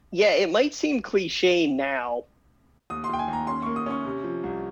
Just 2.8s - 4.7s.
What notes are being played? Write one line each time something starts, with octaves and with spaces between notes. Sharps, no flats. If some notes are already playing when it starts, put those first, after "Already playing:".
D#2 D#6
C6
D#2 G5
G#5
D#2
A#5
C#4 C6
A#3 C#6
D#6
C#4 C#6
C3
F3
C2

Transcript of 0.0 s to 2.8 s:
yeah it might seem cliche now